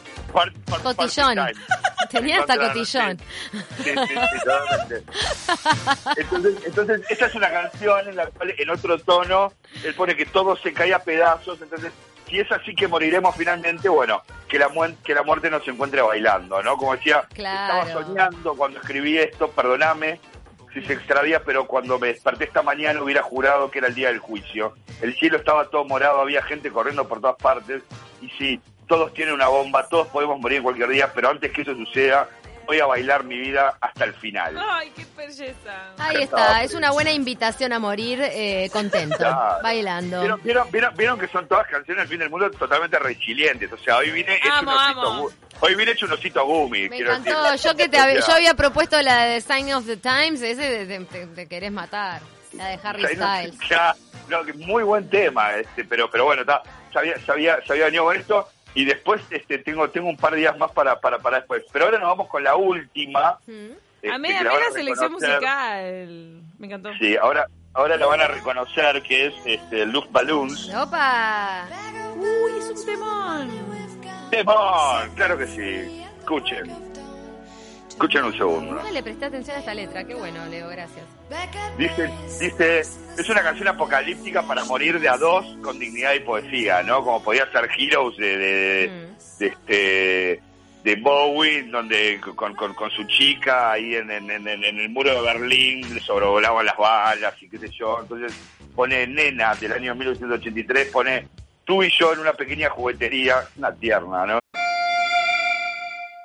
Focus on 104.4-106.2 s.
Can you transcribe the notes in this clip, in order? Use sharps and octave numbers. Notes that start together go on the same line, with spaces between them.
F5 D7